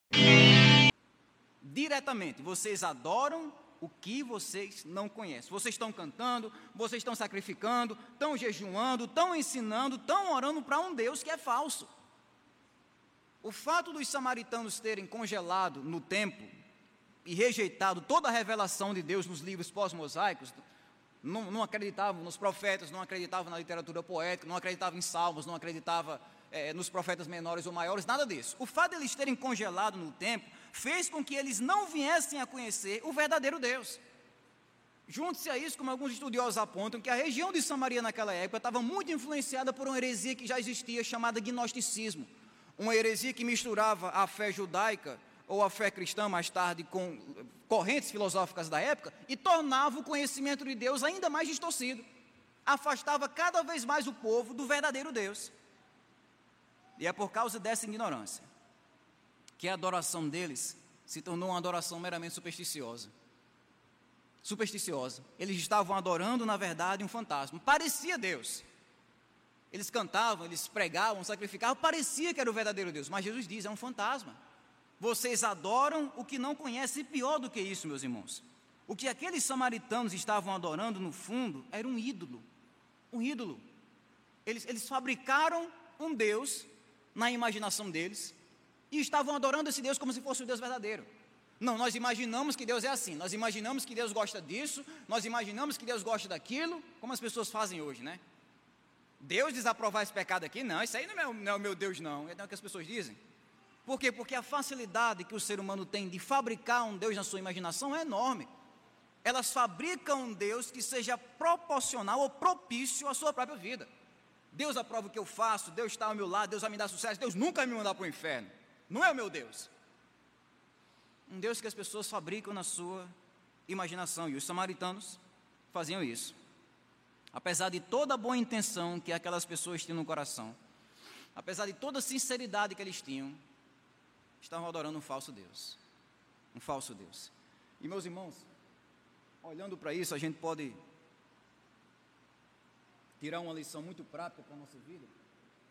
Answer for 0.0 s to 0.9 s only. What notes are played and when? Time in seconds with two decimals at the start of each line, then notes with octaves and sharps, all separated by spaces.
0.14 C3 E3 G#3 D4
0.28 C#4
0.40 B3
0.52 C4
0.65 D4